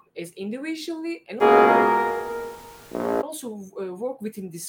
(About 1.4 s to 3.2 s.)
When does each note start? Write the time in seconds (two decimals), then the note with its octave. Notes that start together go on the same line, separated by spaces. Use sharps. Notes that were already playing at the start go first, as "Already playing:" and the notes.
Already playing: C#2 B2 A#3 G#4
1.68 A#4
2.92 A#1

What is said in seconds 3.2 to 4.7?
also uh, work within this